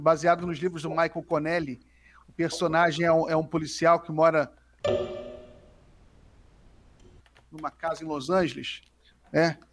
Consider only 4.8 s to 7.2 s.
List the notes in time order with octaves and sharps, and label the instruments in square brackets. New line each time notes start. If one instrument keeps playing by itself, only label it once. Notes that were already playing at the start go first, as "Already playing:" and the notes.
[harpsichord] B2 D5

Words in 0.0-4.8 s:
É baseado nos livros do Michael Connelly. O personagem é um, é um policial que mora